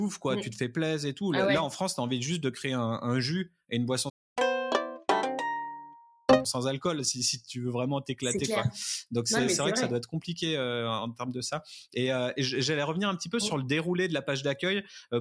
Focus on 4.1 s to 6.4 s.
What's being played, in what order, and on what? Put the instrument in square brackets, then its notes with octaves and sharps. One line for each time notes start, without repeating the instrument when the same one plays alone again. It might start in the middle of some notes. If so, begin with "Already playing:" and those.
[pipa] B3 C5
[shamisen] E4 D5
[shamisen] D3 F#3 D#4 [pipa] G3 A3
[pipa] C4
A#5
[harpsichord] C4 [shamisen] D5 D#5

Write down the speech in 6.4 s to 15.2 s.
sans alcool si, si tu veux vraiment t'éclater quoi. Donc c'est vrai, que ça doit être compliqué euh, en termes de ça. Et, euh, j'allais revenir un petit peu sur le déroulé de la page d'accueil euh,